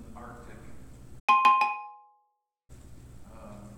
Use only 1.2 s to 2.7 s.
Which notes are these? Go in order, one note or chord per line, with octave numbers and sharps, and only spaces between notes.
G#5 C6
G#5 C6
G#5